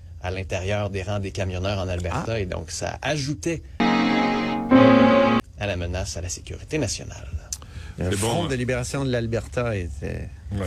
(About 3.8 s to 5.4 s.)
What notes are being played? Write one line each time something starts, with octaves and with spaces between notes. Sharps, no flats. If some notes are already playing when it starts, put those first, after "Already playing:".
Already playing: C#3 F#3 A#3 C4 D#4 G#4
A#2 G#3 C4 C#4
C4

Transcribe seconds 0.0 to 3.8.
à l'intérieur des rangs des camionneurs en Alberta, et donc ça ajoutait